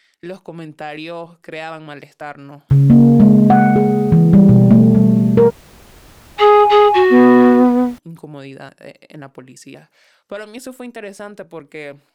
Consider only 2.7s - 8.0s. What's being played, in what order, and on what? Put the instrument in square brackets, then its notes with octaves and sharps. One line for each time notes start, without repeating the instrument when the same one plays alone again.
[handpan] C#3
A#3
G#3
F#5
G#4
E3
G3
B2
A3
G3
A#4
[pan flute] G#4 [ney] G#5
[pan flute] G#4
F#4
[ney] B3